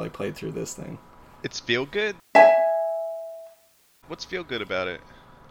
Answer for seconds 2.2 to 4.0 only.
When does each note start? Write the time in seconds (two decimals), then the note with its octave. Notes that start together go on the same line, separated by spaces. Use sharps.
2.35 E5 G#5